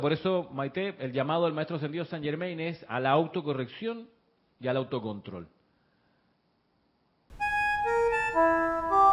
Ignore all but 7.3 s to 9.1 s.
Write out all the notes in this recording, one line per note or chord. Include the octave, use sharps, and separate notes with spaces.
G#5
A#4
A5
E4
G4